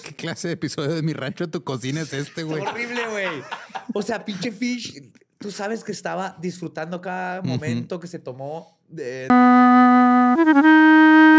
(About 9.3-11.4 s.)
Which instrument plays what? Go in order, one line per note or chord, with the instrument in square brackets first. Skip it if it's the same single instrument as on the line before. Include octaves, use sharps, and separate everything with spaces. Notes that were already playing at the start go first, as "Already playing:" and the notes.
Already playing: [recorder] B3
E4
D#4
C#4
D#4